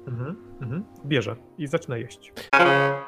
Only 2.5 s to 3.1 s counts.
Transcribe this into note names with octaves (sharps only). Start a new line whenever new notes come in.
C#4
F3
C#3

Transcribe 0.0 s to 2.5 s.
Mhm, mhm. Bierze i zaczyna jeść.